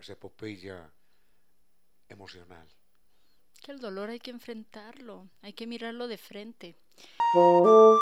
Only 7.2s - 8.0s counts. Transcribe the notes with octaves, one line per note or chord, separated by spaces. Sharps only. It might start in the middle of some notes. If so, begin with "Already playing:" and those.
Already playing: A#5
F3
A3 D6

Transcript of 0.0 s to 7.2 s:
esa epopeya emocional? Que el dolor hay que enfrentarlo, hay que mirarlo de frente